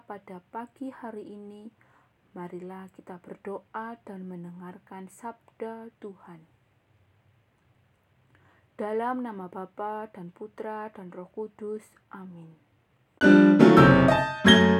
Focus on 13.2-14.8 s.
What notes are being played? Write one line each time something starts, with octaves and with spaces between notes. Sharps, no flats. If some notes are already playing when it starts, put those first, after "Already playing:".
F3 G3 D4 F#6
D#3 F#3 A3 C#4 F4
F#1 C3 C#4 E6 G6
D#5 A5
F#2 F#3 A3 G#6 A#6 G7